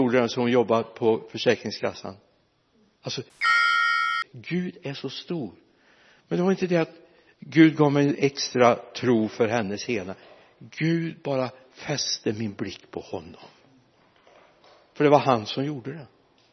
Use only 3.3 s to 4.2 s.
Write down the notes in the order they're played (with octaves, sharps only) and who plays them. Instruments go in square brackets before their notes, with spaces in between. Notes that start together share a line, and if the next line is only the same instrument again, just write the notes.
[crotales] E6 F6 A#6 C7 C#7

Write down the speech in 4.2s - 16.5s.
Gud är så stor. Men det var inte det att Gud gav mig en extra tro för hennes hela. Gud bara fäste min blick på honom. För det var han som gjorde det.